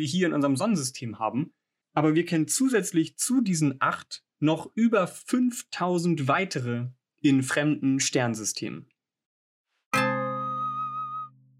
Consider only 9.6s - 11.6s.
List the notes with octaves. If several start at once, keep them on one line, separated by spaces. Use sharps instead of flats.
C3 G#3 C4 C5 G#5 A5 D#6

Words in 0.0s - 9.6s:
hier in unserem Sonnensystem haben. Aber wir kennen zusätzlich zu diesen acht noch über 5000 weitere in fremden Sternsystemen.